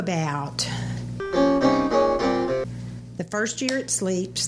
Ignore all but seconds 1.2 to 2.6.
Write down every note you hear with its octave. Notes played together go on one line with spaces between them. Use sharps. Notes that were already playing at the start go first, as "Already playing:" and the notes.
Already playing: G4
F3 A#3 C#4
C3 G3 A#3 C#4 D#4
A#2 G#3 C#4
A#2 G3 C4 F4
C3